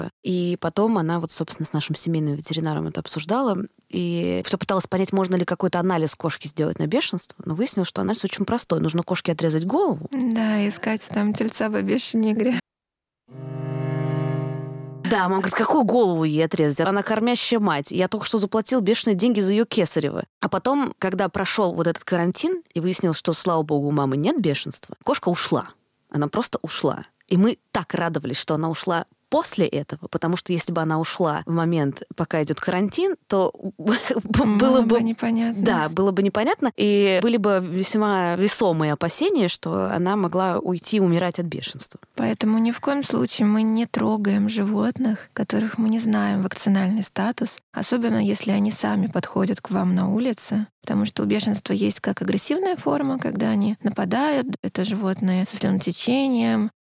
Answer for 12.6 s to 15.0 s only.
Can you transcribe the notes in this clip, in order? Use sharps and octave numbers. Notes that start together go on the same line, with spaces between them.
C3 D#3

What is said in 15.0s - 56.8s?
Да, мама говорит, какую голову ей отрезать? Она кормящая мать. Я только что заплатил бешеные деньги за ее кесарево. А потом, когда прошел вот этот карантин, и выяснилось, что, слава богу, у мамы нет бешенства, кошка ушла. Она просто ушла. И мы так радовались, что она ушла после этого, потому что если бы она ушла в момент, пока идет карантин, то было бы непонятно. Да, было бы непонятно, и были бы весьма весомые опасения, что она могла уйти умирать от бешенства. Поэтому ни в коем случае мы не трогаем животных, которых мы не знаем вакцинальный статус, особенно если они сами подходят к вам на улице. Потому что у бешенства есть как агрессивная форма, когда они нападают, это животные со слюнотечением,